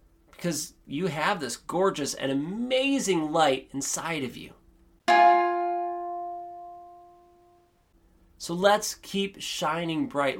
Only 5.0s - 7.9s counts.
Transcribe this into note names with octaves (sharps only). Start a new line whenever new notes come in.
F4 G#5